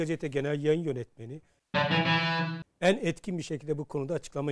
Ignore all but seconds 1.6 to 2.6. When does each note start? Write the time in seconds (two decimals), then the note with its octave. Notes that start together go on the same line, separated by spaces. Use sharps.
1.75 D3
1.91 E3
2.05 E3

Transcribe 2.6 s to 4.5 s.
en etkin bir şekilde bu konuda açıklama